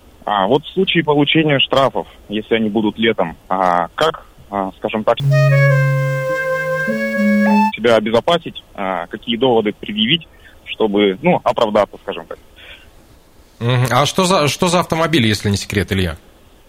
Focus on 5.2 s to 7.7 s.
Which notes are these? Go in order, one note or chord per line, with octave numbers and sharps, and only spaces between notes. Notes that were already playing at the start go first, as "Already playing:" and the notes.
Already playing: C#3
D#5
C#5
C5
D#3
A3 C#5
G#3 C#5
G#3 A5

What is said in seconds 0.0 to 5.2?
А вот в случае получения штрафов, если они будут летом, а как, а, скажем так,